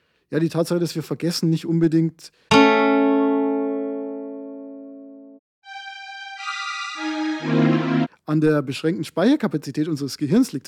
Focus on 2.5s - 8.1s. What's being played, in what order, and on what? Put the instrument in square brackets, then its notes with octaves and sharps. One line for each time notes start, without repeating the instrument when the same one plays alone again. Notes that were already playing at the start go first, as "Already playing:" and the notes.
[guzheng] A3 C#4
[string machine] G5
D6 D#6 F6 B6
D#4 G#5
D#3 A#3 C4 E4 F4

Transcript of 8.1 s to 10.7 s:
an der beschränkten Speicherkapazität unseres Gehirns liegt.